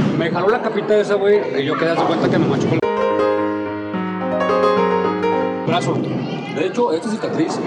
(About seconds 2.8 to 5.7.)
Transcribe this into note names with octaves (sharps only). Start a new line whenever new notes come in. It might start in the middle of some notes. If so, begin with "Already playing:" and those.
G#3 A#4
C5
A#4
G#2
G#4 C5
G#2
G#2
F#3
C4
D#5
C#5
C4 G#4 C5
G#4 C5
F#3 A#4
A#4
G#2 G#4
A#4
C4
A#4